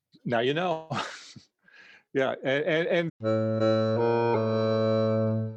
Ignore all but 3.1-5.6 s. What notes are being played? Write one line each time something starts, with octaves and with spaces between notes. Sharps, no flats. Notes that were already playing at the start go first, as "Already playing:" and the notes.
A2
A2
A#2
A2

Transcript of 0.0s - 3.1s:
now you know. yeah, and, and, and